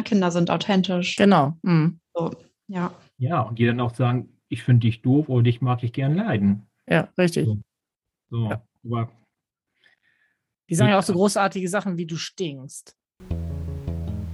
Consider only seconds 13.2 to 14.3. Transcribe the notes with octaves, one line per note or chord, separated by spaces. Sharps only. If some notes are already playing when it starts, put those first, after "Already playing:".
Already playing: F#3
E2
C#3
C#3
E2
G#2